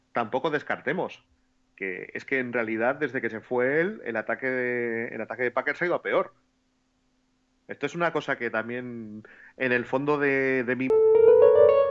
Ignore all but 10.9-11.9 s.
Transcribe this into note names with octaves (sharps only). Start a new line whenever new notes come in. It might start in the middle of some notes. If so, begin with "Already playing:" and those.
Already playing: A4
A#4
B4
C#5
D5
C#5